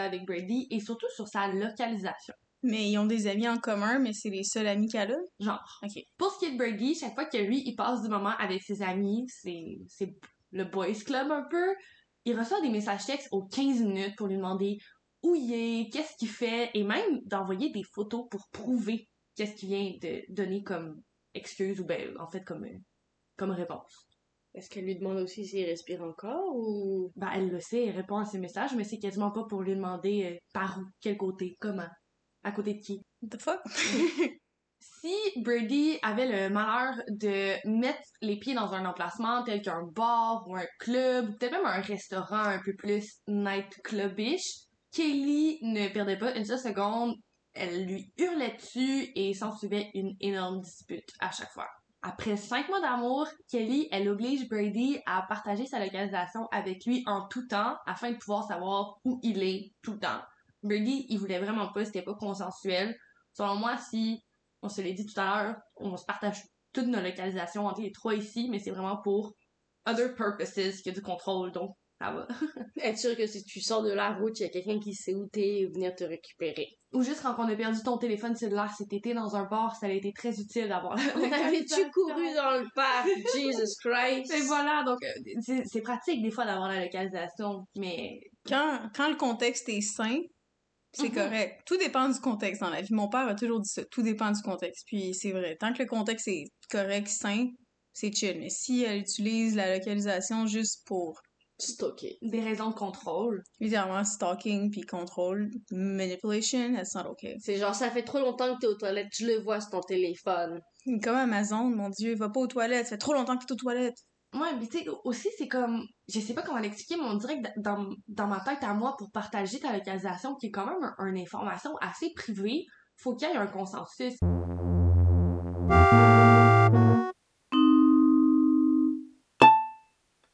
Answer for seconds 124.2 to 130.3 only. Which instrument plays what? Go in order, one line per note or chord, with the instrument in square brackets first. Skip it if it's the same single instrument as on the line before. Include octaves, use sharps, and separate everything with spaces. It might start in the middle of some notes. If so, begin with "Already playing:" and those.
[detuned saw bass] F2
[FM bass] E2 [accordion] G4 F5
[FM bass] A2 [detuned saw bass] A#3
[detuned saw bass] A#3 [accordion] F#4
[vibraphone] C4 D#4
[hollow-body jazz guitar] A5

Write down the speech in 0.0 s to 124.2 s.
a avec Brady et surtout sur sa localisation. Mais ils ont des amis en commun, mais c'est les seuls amis qu'elle a? Genre. Ok. Pour ce qui est de Brady, chaque fois que lui, il passe du moment avec ses amis, c'est, c'est le boys club un peu, il reçoit des messages textes aux 15 minutes pour lui demander où il est, qu'est-ce qu'il fait, et même d'envoyer des photos pour prouver qu'est-ce qu'il vient de donner comme excuse ou ben, en fait, comme, euh, comme réponse. Est-ce qu'elle lui demande aussi s'il respire encore ou... Ben, elle le sait, elle répond à ses messages, mais c'est quasiment pas pour lui demander euh, par où, quel côté, comment, à côté de qui. What the fuck? Si Brady avait le malheur de mettre les pieds dans un emplacement tel qu'un bar ou un club, peut-être même un restaurant un peu plus nightclubish, Kelly ne perdait pas une seule seconde. Elle lui hurlait dessus et s'en suivait une énorme dispute à chaque fois. Après cinq mois d'amour, Kelly, elle oblige Brady à partager sa localisation avec lui en tout temps afin de pouvoir savoir où il est tout le temps. Brady, il voulait vraiment pas, c'était pas consensuel. Selon moi, si on se l'a dit tout à l'heure, on se partage toutes nos localisations entre les trois ici, mais c'est vraiment pour other purposes que du contrôle, donc ça va. Être sûr que si tu sors de la route, il y a quelqu'un qui sait où t'es et venir te récupérer. Ou juste quand on a perdu ton téléphone cellulaire cet été dans un bar, ça a été très utile d'avoir la On avait-tu couru dans le parc? Jesus Christ! Et voilà, donc euh, c'est c'est pratique des fois d'avoir la localisation, mais Quand, quand le contexte est sain, c'est Mhm. correct. Tout dépend du contexte dans la vie. Mon père a toujours dit ça. Tout dépend du contexte. Puis c'est vrai. Tant que le contexte est correct, sain, c'est chill. Mais si elle utilise la localisation juste pour ok. des raisons de contrôle. littéralement stalking puis contrôle, manipulation, that's not okay. C'est genre, ça fait trop longtemps que t'es aux toilettes, je le vois sur ton téléphone. Comme Amazon, mon dieu, va pas aux toilettes. Ça fait trop longtemps que t'es aux toilettes. Ouais, mais tu sais, aussi, c'est comme, je sais pas comment l'expliquer, mais on dirait que dans, dans ma tête à moi, pour partager ta localisation, qui est quand même un- une information assez privée, faut qu'il y ait un consensus.